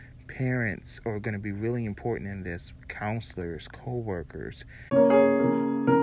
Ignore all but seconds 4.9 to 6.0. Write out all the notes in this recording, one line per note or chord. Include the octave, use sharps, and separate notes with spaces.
C#3 A#3 C#5
G#4 C#5
C#3 A#3
C#3 A#4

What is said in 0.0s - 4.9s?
Parents are going to be really important in this, counselors, co workers.